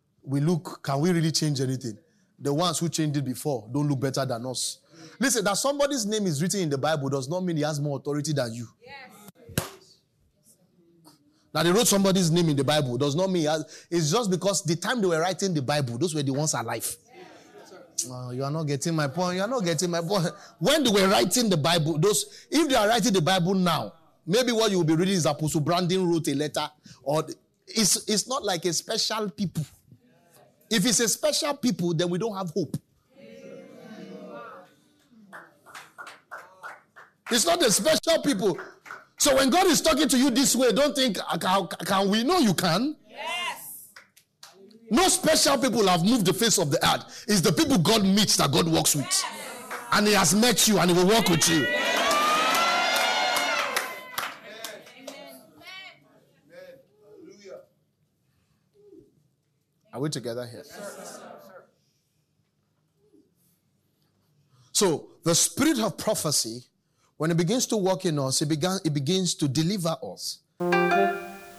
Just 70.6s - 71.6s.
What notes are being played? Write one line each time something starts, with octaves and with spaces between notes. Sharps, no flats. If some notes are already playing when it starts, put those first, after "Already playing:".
Already playing: F3
G4
G3 F4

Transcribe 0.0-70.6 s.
We look, can we really change anything? The ones who changed it before don't look better than us. Listen, that somebody's name is written in the Bible does not mean he has more authority than you. Now they wrote somebody's name in the Bible does not mean has, it's just because the time they were writing the Bible, those were the ones alive. Oh, you are not getting my point. You are not getting my point. When they were writing the Bible, those if they are writing the Bible now, maybe what you will be reading is Apostle Brandon wrote a letter, or it's it's not like a special people. If it's a special people, then we don't have hope. It's not a special people. So when God is talking to you this way, don't think, can, can we? know you can. Yes. No special people have moved the face of the earth. It's the people God meets that God works with. And He has met you and He will work with you. Are we together here? So, the spirit of prophecy, when it begins to work in us, it, began, it begins to deliver us